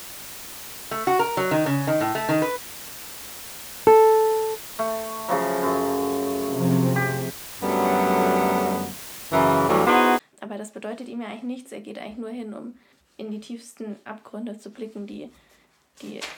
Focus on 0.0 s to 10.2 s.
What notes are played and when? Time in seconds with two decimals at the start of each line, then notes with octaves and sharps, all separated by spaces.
0.91 A3
1.07 F#4
1.19 A#4
1.37 F#3
1.51 D#3
1.66 C#3
1.87 D#3
2.01 A2
2.15 A3
2.29 D#3
2.42 B4
3.87 A4
4.79 A3
5.28 C#3 F3 F#3
5.63 F#2
6.52 C3 F3 C4
6.96 G4
7.63 F#2 D3 F#3 G3 A3 B3
9.33 F#2 C#3 E3
9.69 D2 A2 E3 F#3 G3 A3
9.87 B3 D#4 E4 F#4 G#4 C5